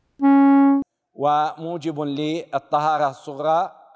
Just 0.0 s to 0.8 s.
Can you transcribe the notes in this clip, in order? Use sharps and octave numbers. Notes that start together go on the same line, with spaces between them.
C#4